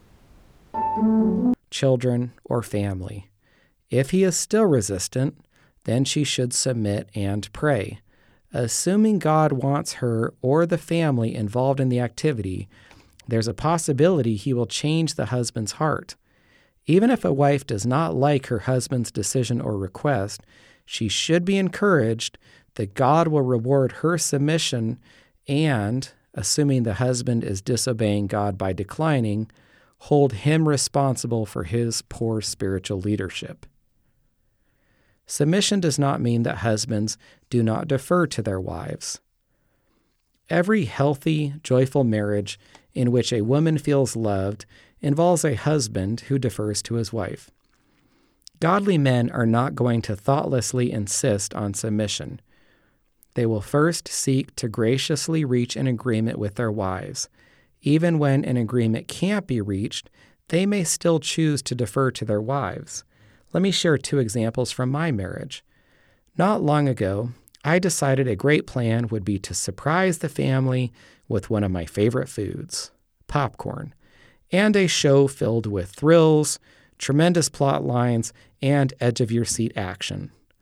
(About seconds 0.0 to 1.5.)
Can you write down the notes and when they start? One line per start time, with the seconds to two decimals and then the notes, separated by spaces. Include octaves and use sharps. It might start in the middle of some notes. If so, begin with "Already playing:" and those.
0.74 A5
0.96 A3
1.19 F#3
1.37 B3